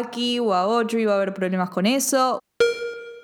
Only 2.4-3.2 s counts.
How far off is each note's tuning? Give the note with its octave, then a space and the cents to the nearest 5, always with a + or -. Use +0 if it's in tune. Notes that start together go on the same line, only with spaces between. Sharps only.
A#4 +15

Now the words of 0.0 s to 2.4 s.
Aki o a Audrey, va a haber problemas con eso,